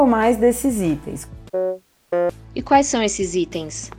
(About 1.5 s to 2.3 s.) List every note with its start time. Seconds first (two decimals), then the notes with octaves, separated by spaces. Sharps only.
1.53 F#3
2.12 F3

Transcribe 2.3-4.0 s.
E quais são esses itens?